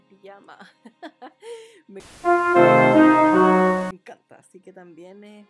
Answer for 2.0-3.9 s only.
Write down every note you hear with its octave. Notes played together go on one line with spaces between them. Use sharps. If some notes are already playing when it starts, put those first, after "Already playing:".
F4
C3 D#3 A3 C4 A4 C5
D#4
F#3 F#4